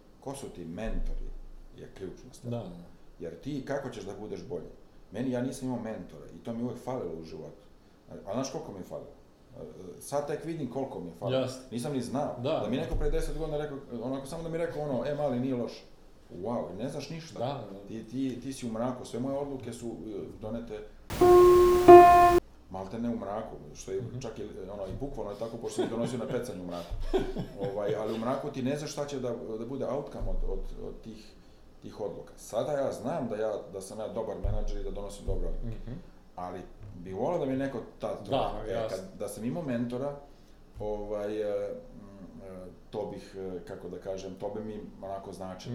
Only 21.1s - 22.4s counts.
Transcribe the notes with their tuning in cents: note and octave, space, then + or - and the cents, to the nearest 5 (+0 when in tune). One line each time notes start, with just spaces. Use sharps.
F4 +40
F4 +10